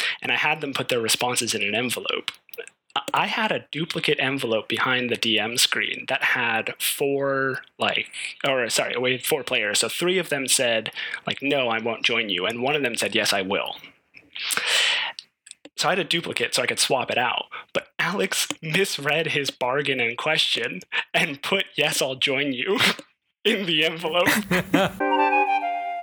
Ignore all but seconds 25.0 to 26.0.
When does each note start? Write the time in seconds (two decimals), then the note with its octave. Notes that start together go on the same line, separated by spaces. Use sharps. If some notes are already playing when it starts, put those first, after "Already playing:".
Already playing: D4 G4 C5
25.11 A#5
25.17 A5
25.32 G#5
25.46 G5
25.61 F5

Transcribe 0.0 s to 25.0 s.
And I had them put their responses in an envelope. I had a duplicate envelope behind the DM screen that had four like or sorry, wait, four players. So three of them said like no, I won't join you, and one of them said yes, I will. So I had a duplicate so I could swap it out. But Alex misread his bargain in question and put yes, I'll join you in the envelope.